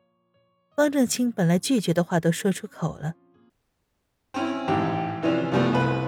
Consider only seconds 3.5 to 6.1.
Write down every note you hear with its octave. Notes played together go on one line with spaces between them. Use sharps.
C4 C#4 E4
A1 G#2 G4
C3 E3 F3 C#4 D4
C2 F3 G3 A3 B3
C2 B4